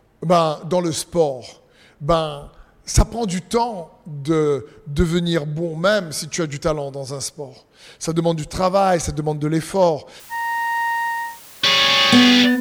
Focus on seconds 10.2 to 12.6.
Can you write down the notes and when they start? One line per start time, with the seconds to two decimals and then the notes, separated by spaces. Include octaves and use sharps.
10.31 A#5
11.64 G3 G#4 C#5
12.12 B3